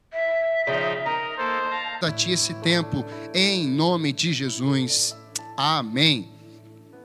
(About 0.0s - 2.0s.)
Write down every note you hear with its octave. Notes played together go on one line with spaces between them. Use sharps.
E5
C#3 F3 D#4 G5
D#4 A#4 A#5
A#3 A4 C5 A5
F5 A#5